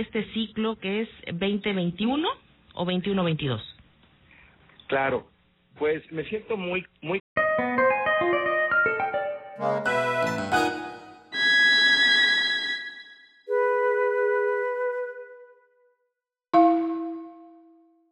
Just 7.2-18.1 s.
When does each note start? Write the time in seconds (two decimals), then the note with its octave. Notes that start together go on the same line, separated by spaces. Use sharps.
7.37 D#5
7.59 B3
7.78 C5
7.90 G#5
8.06 D#5
8.21 F4
8.33 D5
8.46 D#5
8.71 F6
8.86 A4
9.00 G5
9.14 D5
9.58 C#3 G#3 A#3
9.86 B2 B4 E5 F#6
10.23 A1 A5
10.38 G2
10.52 A#2 D#4 A#4 F#5 G#5 D#6 F#6
11.36 G#6 B6
13.48 G#4 B4
16.54 E4 F5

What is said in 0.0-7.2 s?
este ciclo que es 2021 o 21-22. Claro, pues me siento muy muy